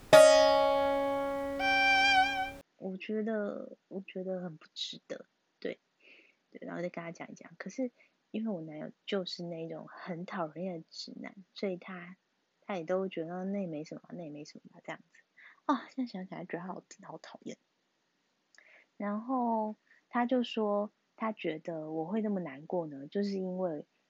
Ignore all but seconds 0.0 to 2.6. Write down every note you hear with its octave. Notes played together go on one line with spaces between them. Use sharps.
C#4 D#5
G5